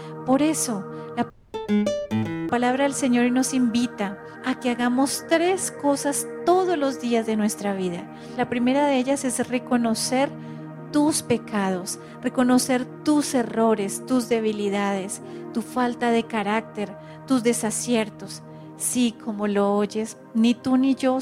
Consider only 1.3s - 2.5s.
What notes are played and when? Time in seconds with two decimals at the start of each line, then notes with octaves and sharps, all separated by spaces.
1.54 A4
1.68 G#3
1.86 D5
2.11 A2
2.25 E3